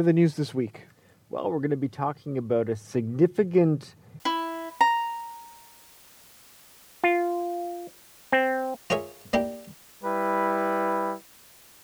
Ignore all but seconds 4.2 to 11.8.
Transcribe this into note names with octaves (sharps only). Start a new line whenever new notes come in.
E4
A#5
F4
C4
F4 G#4 A#4 C#5 E5
A#3 D4 E4 G4
G3 E4 B4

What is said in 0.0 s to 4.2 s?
the news this week? Well, we're going to be talking about a significant